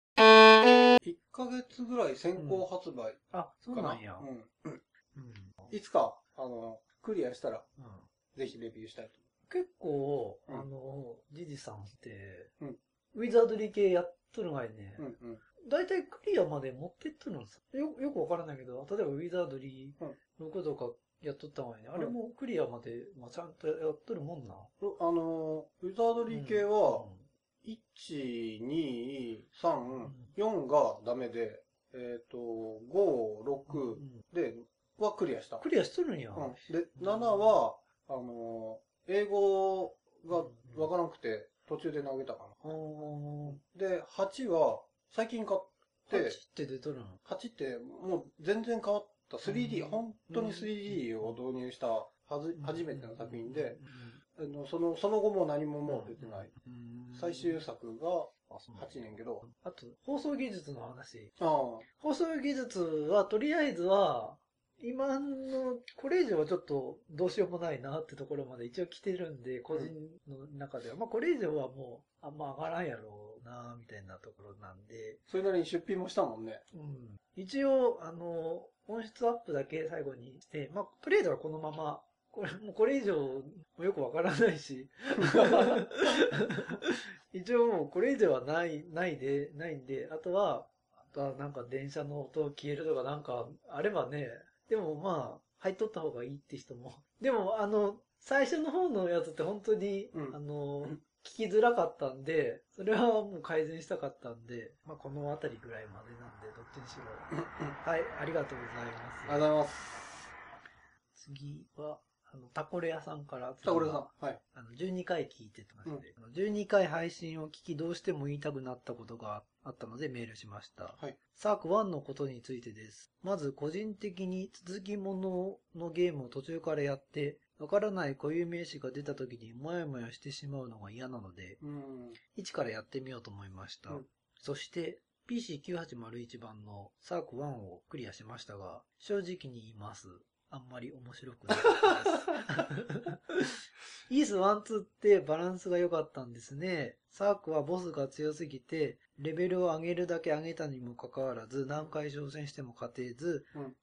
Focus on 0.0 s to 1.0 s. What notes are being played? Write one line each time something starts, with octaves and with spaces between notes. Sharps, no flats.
A3
B3